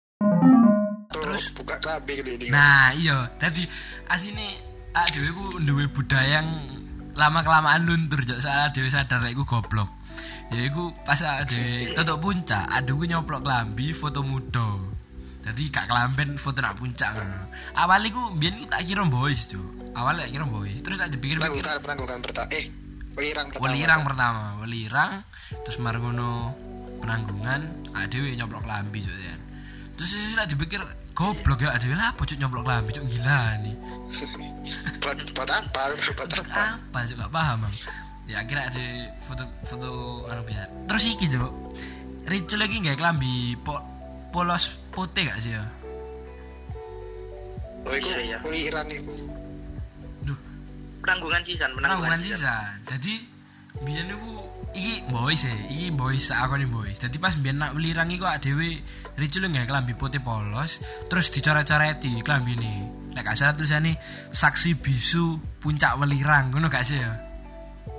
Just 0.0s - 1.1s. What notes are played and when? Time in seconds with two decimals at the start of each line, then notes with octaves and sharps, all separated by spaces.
0.21 G#3
0.31 F3
0.42 C4
0.53 A#3
0.63 G#3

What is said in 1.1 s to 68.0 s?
terus buka kelambi keliling. Nah, iya. Dadi asine awake dhewe ku duwe budaya yang lama kelamaan luntur jek saat dhewe sadar iku goblok. Ya iku pas dhewe tutuk puncak, aduh nyoplok klambi foto muda. Jadi gak kelamben foto nak puncak ngono. Awal iku biyen iku tak kira boys, Cuk. Awal tak kira boys. Terus tak dipikir-pikir penanggungan penanggungan pertama. Eh, welirang pertama. welirang pertama, welirang terus margono penanggungan adewe nyoplok lambi Cuk ya. Terus sih tak dipikir goblok ya adewe lah Cuk nyoplok lambi Cuk gila nih. Buat buat apa? Buat apa? apa Cuk gak paham Bang. Ya akhirnya ada foto-foto anu biasa. Terus iki Cuk. Rachel lagi nggak kelambi po, polos putih gak sih ya? Oh, Iya, iya. welirang iku. Duh, Penanggungan sisan, penanggungan sisa. Jadi biyen niku iki boys e, iki boys aku nih boys. Jadi pas biyen nak welirang iku dhewe Ricul nggak kelambi putih polos, terus dicoret-coreti kelambi ini. Lek gak salah tulisannya saksi bisu puncak welirang, ngono gak sih ya?